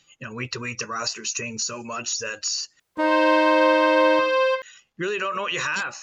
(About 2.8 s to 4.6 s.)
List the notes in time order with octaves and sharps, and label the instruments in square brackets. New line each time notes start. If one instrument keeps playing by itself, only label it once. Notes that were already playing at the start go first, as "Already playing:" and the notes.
[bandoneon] D#4 [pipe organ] C5